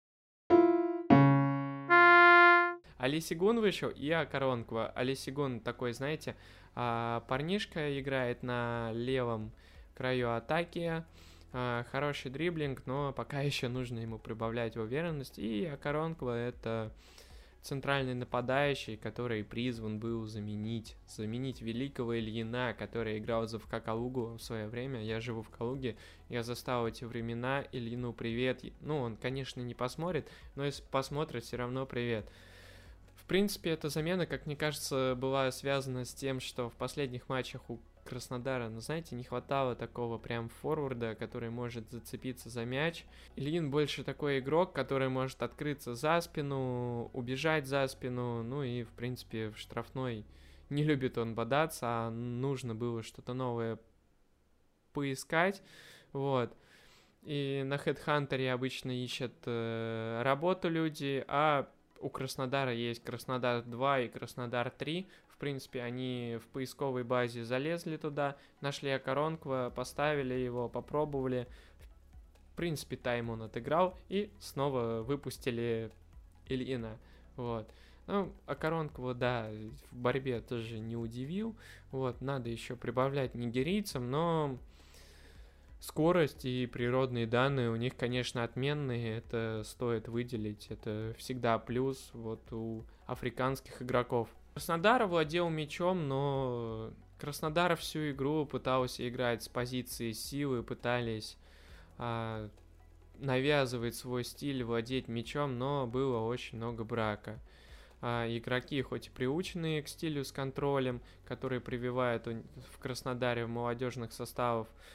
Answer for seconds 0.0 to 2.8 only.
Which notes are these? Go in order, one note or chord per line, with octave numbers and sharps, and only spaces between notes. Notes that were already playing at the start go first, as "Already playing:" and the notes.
E4 F4
C#3
F4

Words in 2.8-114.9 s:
Алисигун вышел и Акаронква. Алисигун такой, знаете, а, парнишка играет на левом краю атаки. А, хороший дриблинг, но пока еще нужно ему прибавлять уверенность. И Акаронква это центральный нападающий, который призван был заменить, заменить великого Ильина, который играл за ФК Калугу в свое время. Я живу в Калуге, я застал эти времена. Ильину привет. Ну, он, конечно, не посмотрит, но если посмотрит, все равно привет. В принципе, эта замена, как мне кажется, была связана с тем, что в последних матчах у Краснодара, но, знаете, не хватало такого прям форварда, который может зацепиться за мяч. Ильин больше такой игрок, который может открыться за спину, убежать за спину, ну и, в принципе, в штрафной не любит он бодаться, а нужно было что-то новое поискать, вот. И на HeadHunter обычно ищут э, работу люди, а у Краснодара есть Краснодар 2 и Краснодар 3. В принципе, они в поисковой базе залезли туда, нашли окоронку, поставили его, попробовали. В принципе, тайм он отыграл и снова выпустили Ильина. Вот. Ну, Окоронкова, да, в борьбе тоже не удивил. Вот, надо еще прибавлять нигерийцам, но скорость и природные данные у них, конечно, отменные, это стоит выделить, это всегда плюс вот у африканских игроков. Краснодар владел мячом, но Краснодар всю игру пытался играть с позиции силы, пытались а, навязывать свой стиль, владеть мячом, но было очень много брака. А, игроки, хоть и приученные к стилю с контролем, которые прививают в Краснодаре в молодежных составах,